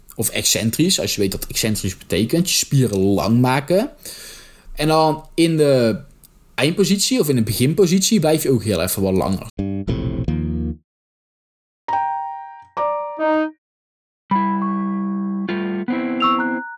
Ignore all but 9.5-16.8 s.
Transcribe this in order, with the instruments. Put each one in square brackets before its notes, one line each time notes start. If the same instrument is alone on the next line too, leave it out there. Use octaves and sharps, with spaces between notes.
[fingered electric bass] G2
E1 A#1 A2 C3
D#2 D#3 F3 A#3
[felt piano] G5 A#5
D5 A#5 D6
[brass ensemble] D#4
[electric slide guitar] G3 E4 [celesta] B5
[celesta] C#6
[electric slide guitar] G3 A3 F4
B3 C4 E4
[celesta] C#6 E6 F7
A#5 F#6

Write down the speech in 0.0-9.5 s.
Of excentrisch, als je weet wat excentrisch betekent. Je spieren lang maken. En dan in de eindpositie of in de beginpositie blijf je ook heel even wat langer.